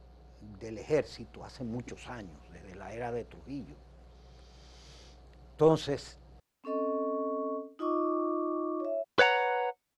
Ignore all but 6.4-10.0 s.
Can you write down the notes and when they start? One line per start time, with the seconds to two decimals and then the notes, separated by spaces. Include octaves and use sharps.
6.64 C4 C#4 A4 D#5 C#6
7.79 D#4 F4 D#5 C#6 D6
8.80 C#5 E5
9.19 B4 C#5 F#5 A#5